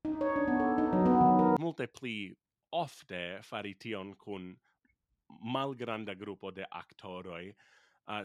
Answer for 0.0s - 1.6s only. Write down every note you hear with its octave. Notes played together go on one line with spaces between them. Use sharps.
D#4
C#5
D4
B3
A4
D#4
F#3
B3
D#3
A#4